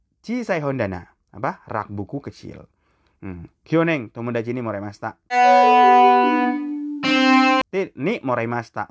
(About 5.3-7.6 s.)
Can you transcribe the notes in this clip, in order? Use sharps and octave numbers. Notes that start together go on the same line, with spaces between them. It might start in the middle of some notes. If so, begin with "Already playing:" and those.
Already playing: B3
C#5
A4
G4
G4
D4
D#4
D4
C4 D4